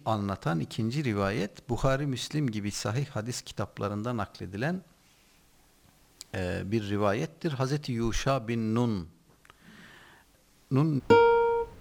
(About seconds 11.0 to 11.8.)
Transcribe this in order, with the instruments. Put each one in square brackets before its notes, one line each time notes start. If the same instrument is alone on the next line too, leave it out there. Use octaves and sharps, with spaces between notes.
[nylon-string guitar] A#4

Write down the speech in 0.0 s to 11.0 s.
anlatan ikinci rivayet Bukhari Müslim gibi sahih hadis kitaplarında nakledilen e, bir rivayettir. Hazreti Yuşa bin Nun Nun